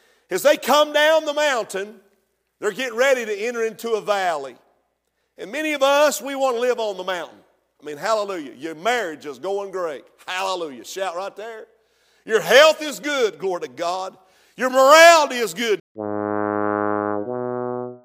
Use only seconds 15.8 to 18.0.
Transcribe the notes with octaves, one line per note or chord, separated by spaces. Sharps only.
G#2
B2